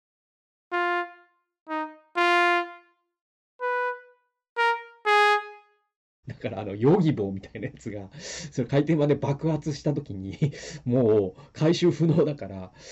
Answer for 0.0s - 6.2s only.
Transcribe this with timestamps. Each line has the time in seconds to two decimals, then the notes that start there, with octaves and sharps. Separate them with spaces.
0.72 F4
1.69 D#4
2.17 F4
3.61 B4
4.57 A#4
5.06 G#4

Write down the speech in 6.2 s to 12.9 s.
だからあの、ヨギ棒みたいなやつが、それ回転場で爆発した時に、もう回収不能だから、